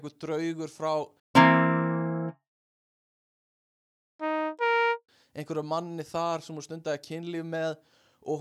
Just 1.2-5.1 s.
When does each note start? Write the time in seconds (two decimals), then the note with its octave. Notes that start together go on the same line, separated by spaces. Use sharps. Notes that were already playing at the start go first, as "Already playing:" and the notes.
1.35 E3 A#3 C4
4.22 D#4
4.61 A#4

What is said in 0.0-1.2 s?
einhver draugur frá